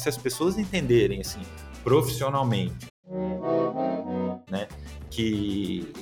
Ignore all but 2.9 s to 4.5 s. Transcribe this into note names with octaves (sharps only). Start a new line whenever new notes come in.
D#2 D#3 F#3
C3 E3 A3 D#4 F#4
F#2 D#3 A3 C4 D#4
F#2 F#3 B3 D#4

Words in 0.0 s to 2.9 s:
se as pessoas entenderem assim profissionalmente,